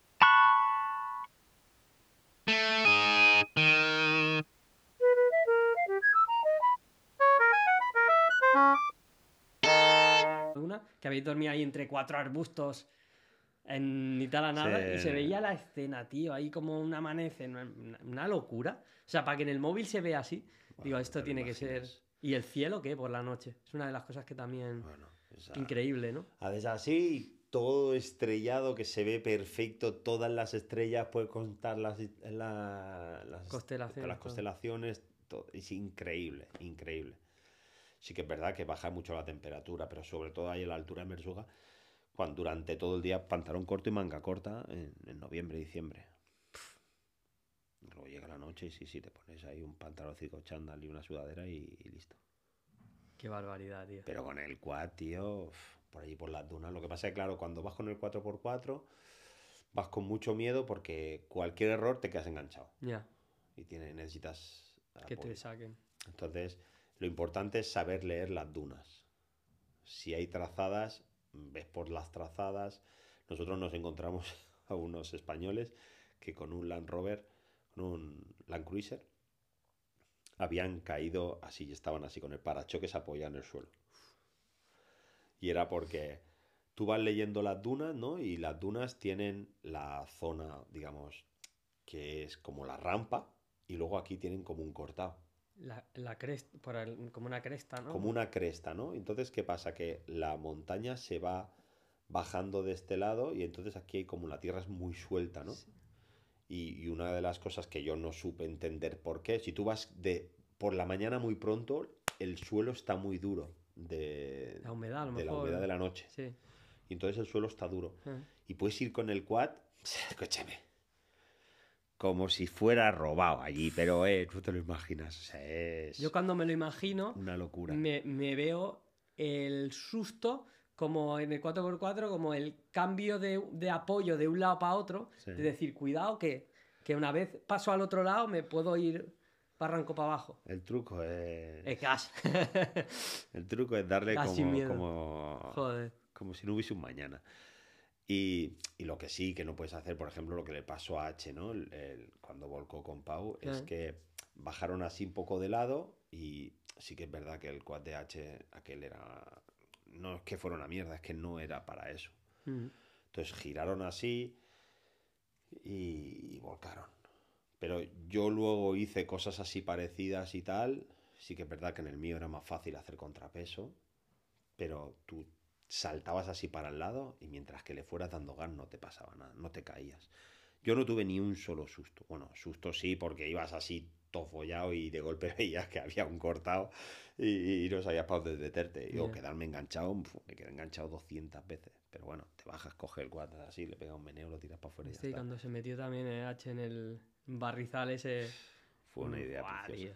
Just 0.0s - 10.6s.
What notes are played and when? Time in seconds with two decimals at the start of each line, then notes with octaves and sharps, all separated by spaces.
0.22 A5 B5 C#6 F#6
2.48 A3
2.85 D#4 G#4
3.57 D#3
5.00 B4
5.15 B4
5.31 E5
5.46 A#4
5.76 F5
5.87 G4
6.02 G#6
6.14 E6
6.27 A#5
6.44 D#5
6.61 B5
7.20 C#5
7.39 A#4
7.52 G#5
7.67 F#5
7.81 B5
7.95 A#4
8.09 E5
8.30 F#6
8.42 C5
8.54 C#4
8.74 D6
9.64 D#3 A4